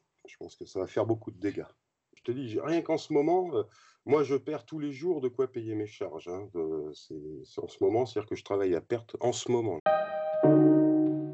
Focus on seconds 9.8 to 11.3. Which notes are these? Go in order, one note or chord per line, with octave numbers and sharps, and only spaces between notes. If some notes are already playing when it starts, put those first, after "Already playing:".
D#5 G5
D3 D#4 F#4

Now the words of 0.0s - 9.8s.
Je pense que ça va faire beaucoup de dégâts. Te dis, rien qu'en ce moment, euh, moi, je perds tous les jours de quoi payer mes charges. Hein. c'est en ce moment, c'est-à-dire que je travaille à perte en ce moment.